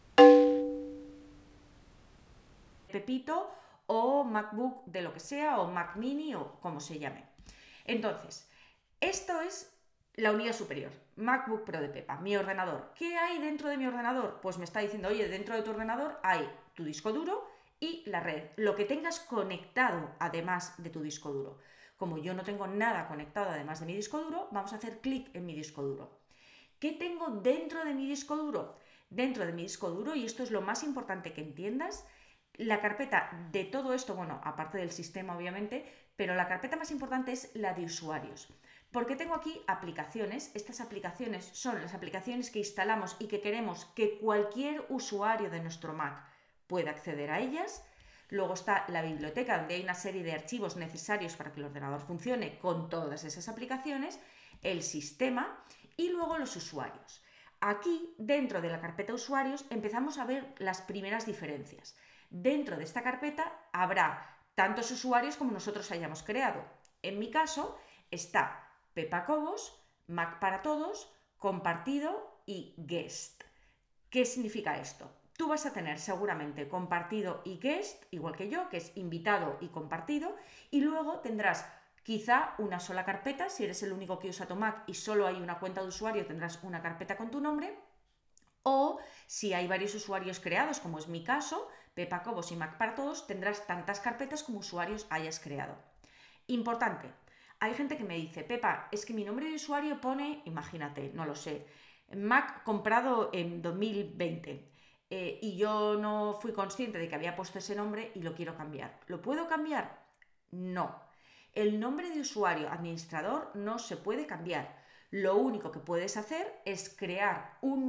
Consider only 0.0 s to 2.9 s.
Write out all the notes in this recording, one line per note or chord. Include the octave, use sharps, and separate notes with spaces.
D4 B4 G5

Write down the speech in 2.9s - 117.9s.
Pepito o MacBook de lo que sea o Mac Mini o como se llame. Entonces, esto es la unidad superior, MacBook Pro de Pepa, mi ordenador. ¿Qué hay dentro de mi ordenador? Pues me está diciendo, oye, dentro de tu ordenador hay tu disco duro y la red, lo que tengas conectado además de tu disco duro. Como yo no tengo nada conectado además de mi disco duro, vamos a hacer clic en mi disco duro. ¿Qué tengo dentro de mi disco duro? Dentro de mi disco duro, y esto es lo más importante que entiendas, la carpeta de todo esto, bueno, aparte del sistema obviamente, pero la carpeta más importante es la de usuarios. Porque tengo aquí aplicaciones. Estas aplicaciones son las aplicaciones que instalamos y que queremos que cualquier usuario de nuestro Mac pueda acceder a ellas. Luego está la biblioteca, donde hay una serie de archivos necesarios para que el ordenador funcione con todas esas aplicaciones, el sistema y luego los usuarios. Aquí, dentro de la carpeta usuarios, empezamos a ver las primeras diferencias. Dentro de esta carpeta habrá tantos usuarios como nosotros hayamos creado. En mi caso está Pepa Cobos, Mac para todos, compartido y guest. ¿Qué significa esto? Tú vas a tener seguramente compartido y guest, igual que yo, que es invitado y compartido, y luego tendrás quizá una sola carpeta, si eres el único que usa tu Mac y solo hay una cuenta de usuario, tendrás una carpeta con tu nombre, o si hay varios usuarios creados, como es mi caso, Pepa Cobos y Mac para todos, tendrás tantas carpetas como usuarios hayas creado. Importante, hay gente que me dice, Pepa, es que mi nombre de usuario pone, imagínate, no lo sé, Mac comprado en 2020 eh, y yo no fui consciente de que había puesto ese nombre y lo quiero cambiar. ¿Lo puedo cambiar? No. El nombre de usuario administrador no se puede cambiar. Lo único que puedes hacer es crear un